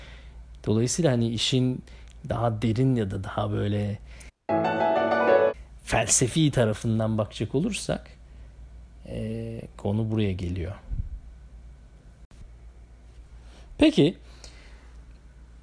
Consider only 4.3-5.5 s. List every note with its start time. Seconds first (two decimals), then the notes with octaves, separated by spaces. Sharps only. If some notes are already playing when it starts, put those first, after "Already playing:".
4.49 A2 E3 E5 G#5
4.64 F#5 A5
4.80 E5 G#5
4.96 D5 F#5
5.11 D5 F#5
5.20 B4
5.27 A4 C#5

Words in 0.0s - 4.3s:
Dolayısıyla hani işin daha derin ya da daha böyle